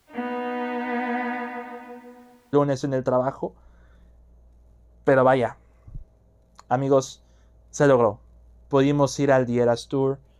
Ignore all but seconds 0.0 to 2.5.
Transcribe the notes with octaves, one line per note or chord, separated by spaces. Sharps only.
B3 D#4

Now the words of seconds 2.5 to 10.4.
lunes en el trabajo. Pero vaya, amigos, se logró. Pudimos ir al Dieras Tour,